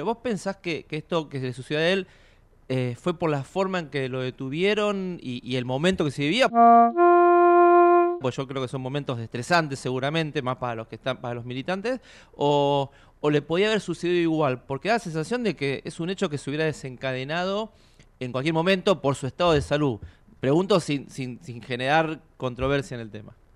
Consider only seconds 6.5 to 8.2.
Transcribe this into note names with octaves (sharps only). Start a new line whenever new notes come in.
A#3
F4